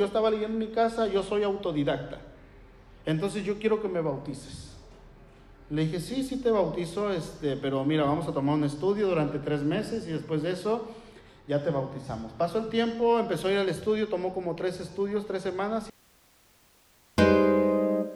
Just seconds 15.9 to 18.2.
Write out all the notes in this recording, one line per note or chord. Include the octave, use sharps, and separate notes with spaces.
G3 G#3 D#4 B4 C5